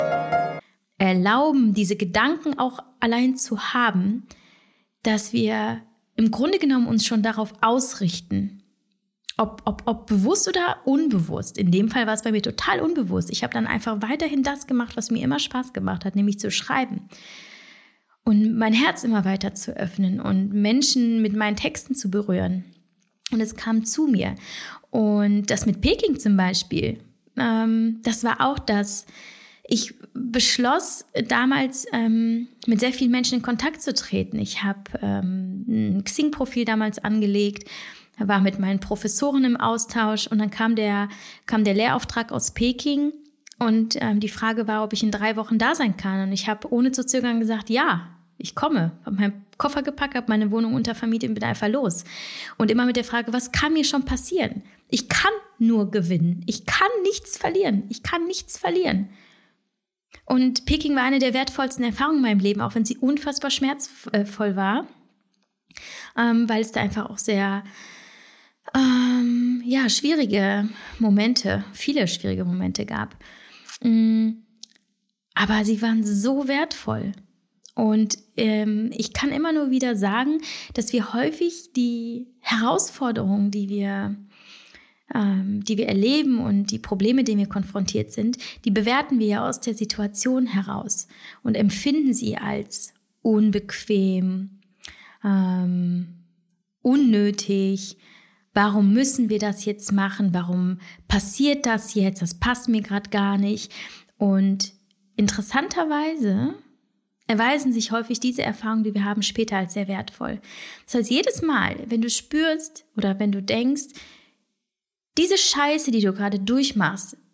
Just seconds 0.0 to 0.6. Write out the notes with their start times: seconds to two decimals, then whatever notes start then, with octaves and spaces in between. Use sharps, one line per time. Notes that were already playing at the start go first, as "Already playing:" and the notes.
Already playing: D#2 C#5 D#5 F5
0.12 F5
0.32 F5